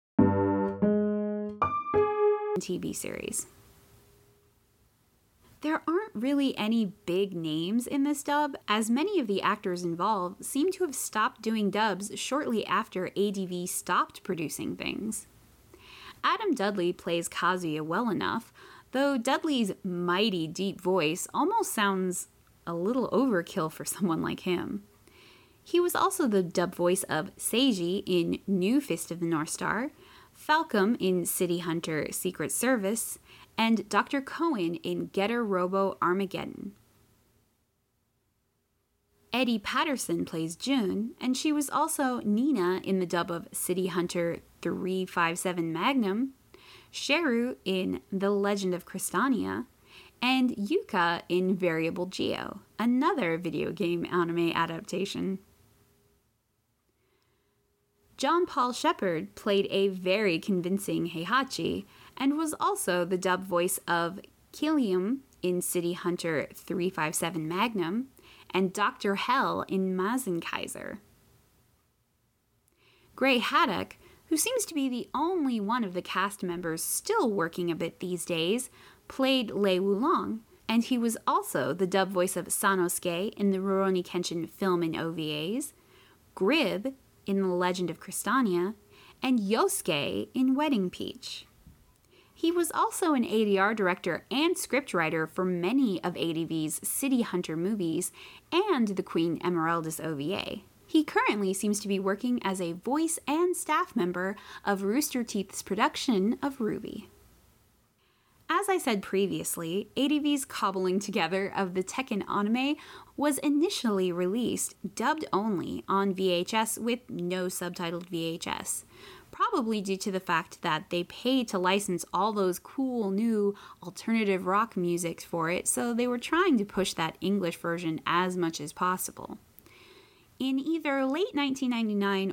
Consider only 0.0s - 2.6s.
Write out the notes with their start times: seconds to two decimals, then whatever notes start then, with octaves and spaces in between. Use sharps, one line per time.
0.19 G2
0.82 G#3
1.62 D6
1.94 G#4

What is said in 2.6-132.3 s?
TV series there aren't really any big names in this dub, as many of the actors involved seem to have stopped doing dubs shortly after ADV stopped producing things. Adam Dudley plays Kazuya well enough, though Dudley's mighty deep voice almost sounds a little overkill for someone like him. He was also the dub voice of Seiji in New Fist of the North Star, Falcon in City Hunter Secret Service, and Dr. Cohen in Getter Robo Armageddon. Eddie Patterson plays Jun, and she was also Nina in the dub of City Hunter 357 Magnum, Cheru in The Legend of Crystania, and Yuka in Variable Geo, another video game anime adaptation. John Paul Shepard played a very convincing Heihachi and was also the dub voice of Killium in City Hunter 357 Magnum and Dr. Hell in Mazinkaiser. Gray Haddock, who seems to be the only one of the cast members still working a bit these days, played Lei Wulong, and he was also the dub voice of Sanosuke in the Rurouni Kenshin film and OVAs, Grib in The Legend of Crystania, and Yosuke in Wedding Peach. He was also an ADR director and scriptwriter for many of ADV's City Hunter movies and the Queen Emeraldas OVA. He currently seems to be working as a voice and staff member of Rooster Teeth's production of RWBY. As I said previously, ADV's cobbling together of the Tekken anime was initially released dubbed only on VHS with no subtitled VHS, probably due to the fact that they paid to license all those cool new alternative rock music for it, so they were trying to push that English version as much as possible. In either late 1999